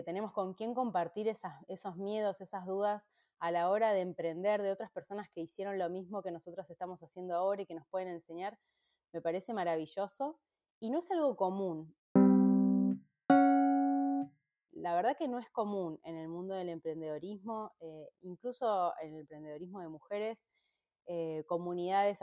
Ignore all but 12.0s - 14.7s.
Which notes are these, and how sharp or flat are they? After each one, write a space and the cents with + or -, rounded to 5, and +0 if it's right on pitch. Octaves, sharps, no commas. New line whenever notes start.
G3 +0 C4 -25
C#4 +0 F#5 -15